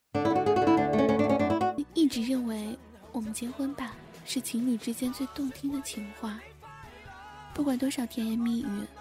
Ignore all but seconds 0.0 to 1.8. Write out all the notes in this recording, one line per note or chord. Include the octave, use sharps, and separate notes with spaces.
D3 D4
E4
D3
F#4
D2 G#4
F#4
D3
E4
D2 D4
A3
C#4
D2 C#4
D4
D2
C#4
F#2 D4
E4
F#4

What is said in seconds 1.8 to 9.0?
一直认为，我们结婚吧是情侣之间最动听的情话，不管多少甜言蜜语。